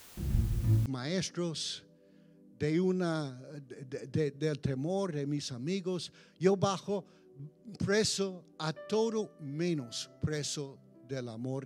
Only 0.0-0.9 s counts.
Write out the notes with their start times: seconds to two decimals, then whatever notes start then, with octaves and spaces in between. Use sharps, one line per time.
0.17 F#1 C#2
0.30 A#2 C#3
0.50 G1
0.64 A2 C#4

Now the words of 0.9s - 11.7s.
maestros, de una, del temor de mis amigos. Yo bajo preso a todo menos preso del amor